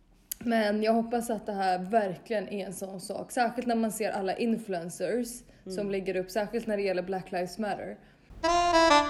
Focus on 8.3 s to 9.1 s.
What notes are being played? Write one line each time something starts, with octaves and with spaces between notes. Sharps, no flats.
E4
F4
E4
D4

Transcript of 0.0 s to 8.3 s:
Men jag hoppas att det här verkligen är en sån sak. Särskilt när man ser alla influencers Mm. som lägger upp, särskilt när det gäller Black Lives Matter.